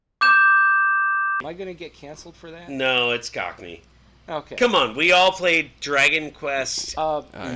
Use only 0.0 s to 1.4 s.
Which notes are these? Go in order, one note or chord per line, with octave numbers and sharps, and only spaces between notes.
D6 G6 E7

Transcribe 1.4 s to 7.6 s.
Am I going to get canceled for that? No, it's Cockney. Okay. Come on, we all played Dragon Quest Uh, Alright.